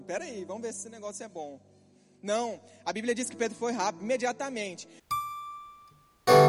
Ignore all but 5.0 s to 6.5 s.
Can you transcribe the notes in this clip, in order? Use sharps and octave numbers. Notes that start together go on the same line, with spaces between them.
D6
D3 E3 G3 B3 F#4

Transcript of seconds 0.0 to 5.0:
Peraí, vamos ver se esse negócio é bom. Não, a Bíblia diz que Pedro foi rápido, imediatamente.